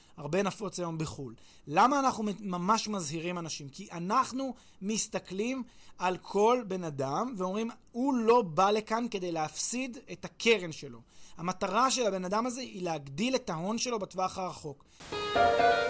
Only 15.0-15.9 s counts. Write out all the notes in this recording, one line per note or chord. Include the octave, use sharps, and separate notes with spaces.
G#4
A#4 D5 F5
A#4
B4 D5 F5
A#4